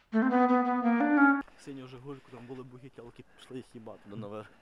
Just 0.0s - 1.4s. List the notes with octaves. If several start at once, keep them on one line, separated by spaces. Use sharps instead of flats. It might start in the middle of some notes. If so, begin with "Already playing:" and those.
A3
C4
B3
B3
B3
A#3
D4
C#4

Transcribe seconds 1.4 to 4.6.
синю жигульку, там були буги тілки, пішли їх їбати туди наверх.